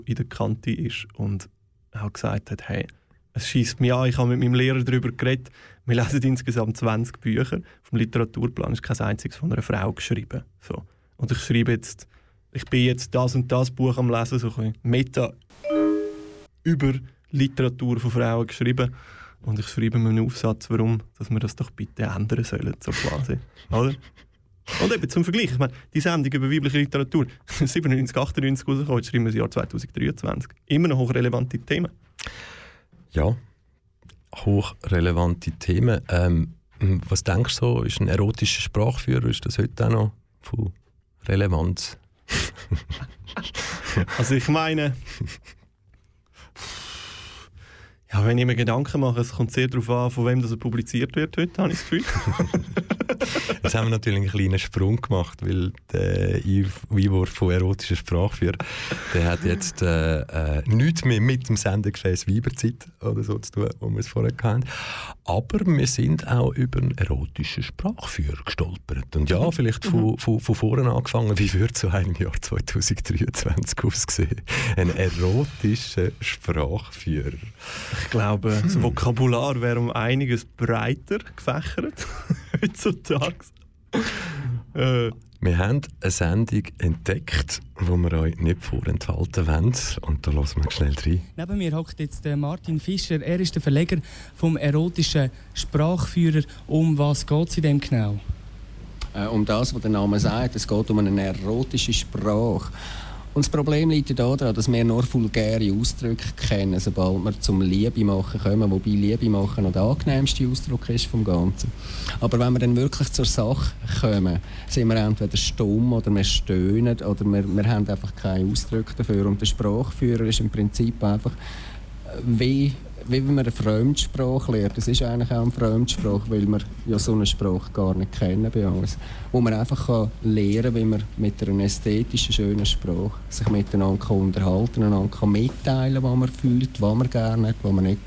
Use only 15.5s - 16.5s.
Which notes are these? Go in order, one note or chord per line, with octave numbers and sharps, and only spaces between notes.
D5
D#4
G#4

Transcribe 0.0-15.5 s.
in der Kante ist und auch gesagt hat, hey, es schießt mich an, ich habe mit meinem Lehrer darüber geredet, wir lesen insgesamt 20 Bücher, vom Literaturplan ist kein einziges von einer Frau geschrieben. So. Und ich schreibe jetzt, ich bin jetzt das und das Buch am lesen, so ein Meta